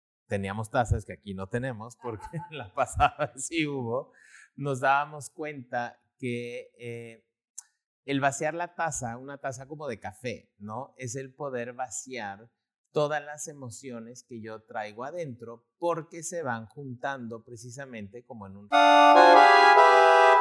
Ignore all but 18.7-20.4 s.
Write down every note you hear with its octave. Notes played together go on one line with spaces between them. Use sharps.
D4 F5 F#5 D#6
D4 F4 F#4 C5 G#5
G4 G#4 F5 G#5 B5
G4 G#4 B4 E5